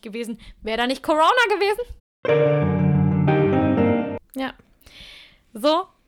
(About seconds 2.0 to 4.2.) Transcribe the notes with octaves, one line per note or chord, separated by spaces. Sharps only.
C5
D3 A#4 D5
D3
F#2
D3
F#2
D3
D#3 D#4 G4
G2
C4 D#4
G2
G2 A#3 D4